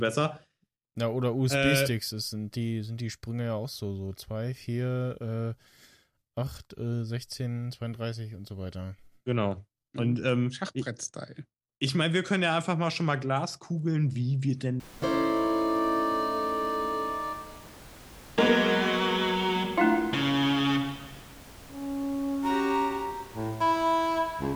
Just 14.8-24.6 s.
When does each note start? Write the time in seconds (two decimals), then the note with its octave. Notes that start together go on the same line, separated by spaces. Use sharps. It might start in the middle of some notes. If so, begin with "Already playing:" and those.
15.02 A3 C#4 D#4 E4 C5 D5
18.38 F#3 G#3 A#3 B3 A#4
19.78 A3 D4 E4 F4
20.14 C#3
21.71 C#4
22.44 F#4 G4 A#5
23.34 A2
23.61 E4
24.40 C#2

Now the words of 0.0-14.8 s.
besser. Na, oder USB-Sticks, das sind die, sind die Sprünge ja auch so, so 2, 4, äh, 8, äh, 16, 32 und so weiter. Genau. Und ähm, ich, Schachbrett-Style. Ich meine, wir können ja einfach mal schon mal Glaskugeln, wie wird denn